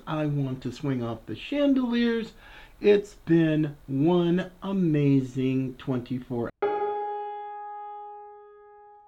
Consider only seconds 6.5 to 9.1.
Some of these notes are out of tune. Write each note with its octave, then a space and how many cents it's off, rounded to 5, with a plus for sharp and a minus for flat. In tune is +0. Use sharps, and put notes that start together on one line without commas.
G#4 -5